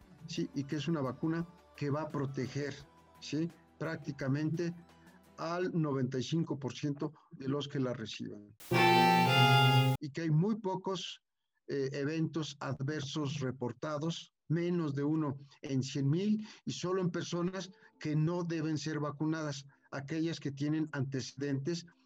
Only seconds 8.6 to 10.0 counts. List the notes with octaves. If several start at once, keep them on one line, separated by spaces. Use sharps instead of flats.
B2 F3 G4 A4
C3 G#4 F5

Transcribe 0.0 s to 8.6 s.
¿sí? Y que es una vacuna que va a proteger, ¿sí? Prácticamente al 95% de los que la reciban.